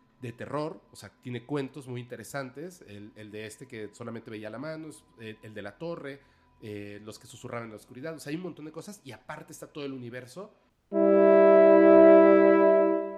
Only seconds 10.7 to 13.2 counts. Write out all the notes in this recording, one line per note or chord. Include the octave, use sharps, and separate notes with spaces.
G3 E4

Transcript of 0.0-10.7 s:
de terror, o sea, tiene cuentos muy interesantes, el, el de este que solamente veía la mano, el, el de la torre, eh, los que susurraban en la oscuridad, o sea, hay un montón de cosas y aparte está todo el universo